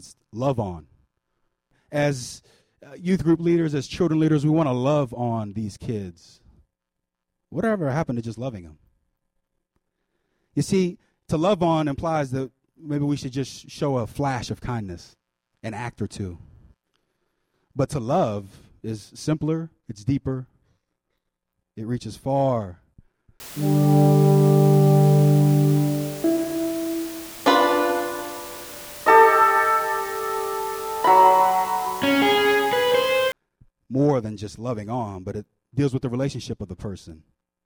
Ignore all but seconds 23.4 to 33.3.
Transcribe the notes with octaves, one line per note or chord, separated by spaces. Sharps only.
D3 G3
E4
D4 F4 B4
G4 A4 D#5
F#3 B5
C#4
G#4
B4
C5